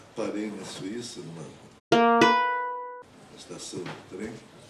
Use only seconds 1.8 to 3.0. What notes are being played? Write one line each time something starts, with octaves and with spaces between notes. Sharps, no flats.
A#3
B4